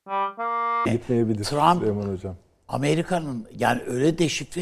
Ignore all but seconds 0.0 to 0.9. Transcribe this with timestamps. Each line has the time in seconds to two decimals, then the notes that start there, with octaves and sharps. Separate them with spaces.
0.09 G3
0.39 A#3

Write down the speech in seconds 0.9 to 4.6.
yani gitmeyebilir Trump- Süleyman Hocam. Amerika'nın yani öyle deşifre